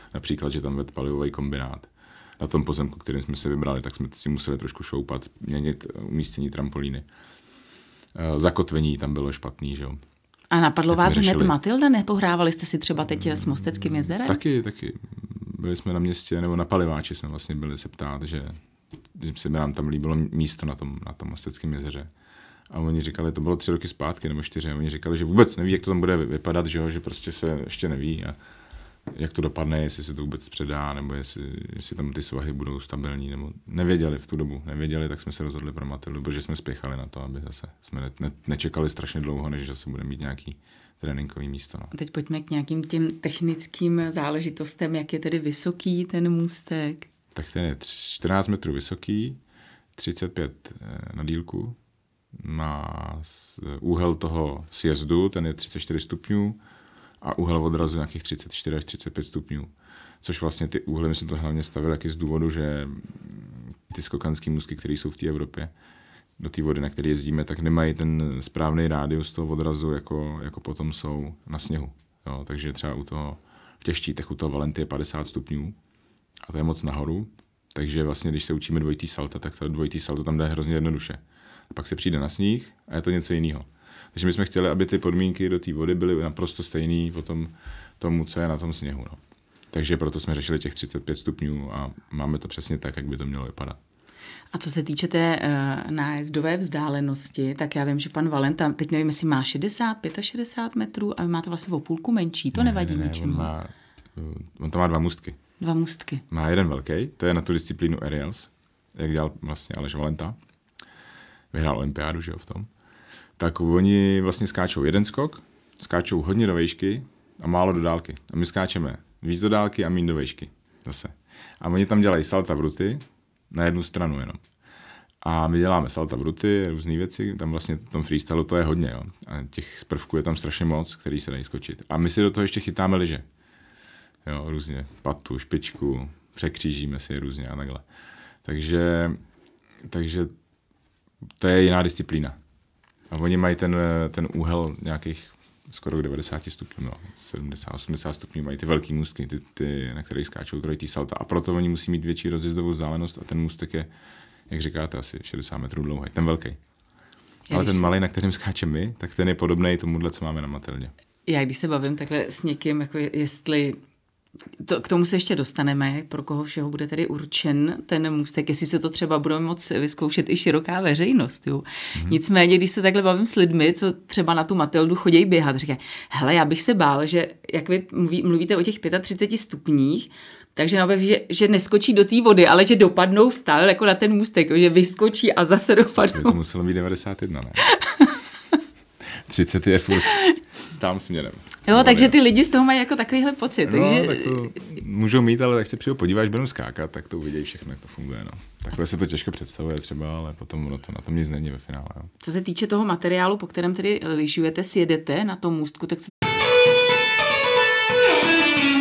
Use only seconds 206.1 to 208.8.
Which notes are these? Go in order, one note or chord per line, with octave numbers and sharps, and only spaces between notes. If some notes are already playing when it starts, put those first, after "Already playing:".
A4
C#5
B4
B4
A4
D5
C#5
B4
A4
B4
D4
E4
D4
C#4